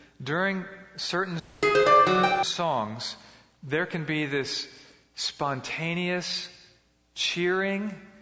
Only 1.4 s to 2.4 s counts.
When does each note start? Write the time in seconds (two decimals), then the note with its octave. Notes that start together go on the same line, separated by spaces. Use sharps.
1.63 G#4
1.75 C5
1.86 D5
2.07 F#3
2.23 G5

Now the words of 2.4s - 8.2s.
songs, there can be this spontaneous cheering